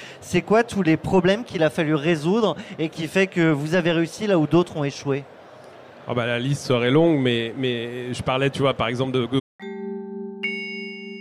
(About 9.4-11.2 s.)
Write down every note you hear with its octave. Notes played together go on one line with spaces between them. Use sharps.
G3 A3 G4
C#7 F7